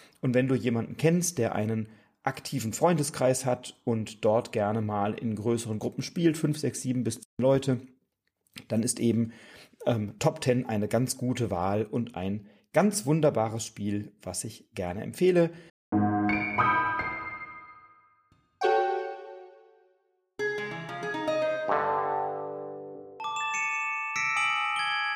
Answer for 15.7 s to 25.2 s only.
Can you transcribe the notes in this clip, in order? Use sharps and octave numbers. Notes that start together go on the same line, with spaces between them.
G#2
C#7 D7
B5 D#6 E6 G6
C7
F#4 G4 A4 C#5 F#5 G5
G#4
G#3
E3
F3
G#4
D#4
D#5
C5
G2 D3
A5 D6
A6 E7
C#7 D#7 E7
E6 A#6 B6 C#7 D7
G#5 D#6 D7 F#7
G#6 G7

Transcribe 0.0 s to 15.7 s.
Und wenn du jemanden kennst, der einen aktiven Freundeskreis hat und dort gerne mal in größeren Gruppen spielt, fünf, sechs, sieben bis zehn Leute, dann ist eben ähm, Top Ten eine ganz gute Wahl und ein ganz wunderbares Spiel, was ich gerne empfehle.